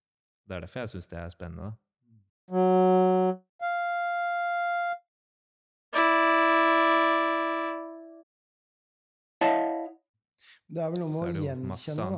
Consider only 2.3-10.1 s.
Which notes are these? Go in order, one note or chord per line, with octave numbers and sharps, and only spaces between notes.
F#3
F5
E4 D5
E4 C#5 D#5 F5 F#5 A5